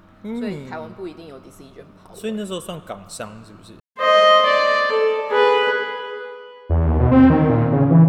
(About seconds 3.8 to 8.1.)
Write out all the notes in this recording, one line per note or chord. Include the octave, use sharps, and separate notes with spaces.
C5 D#5
D5
A4
G#4 B4
E2
D#2
B2
C4
D#3
A#2
C#3
E3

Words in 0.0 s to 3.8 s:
嗯所以台湾不一定有 decision power。所以那时候算港商是不是？